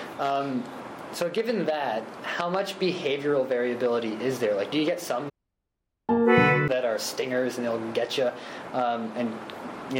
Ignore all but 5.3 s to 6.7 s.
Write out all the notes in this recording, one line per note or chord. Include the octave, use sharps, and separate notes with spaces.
A#3 A5
F#4 A4 B4
D3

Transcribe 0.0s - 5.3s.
Um, so given that, how much behavioral variability is there? Like, do you get some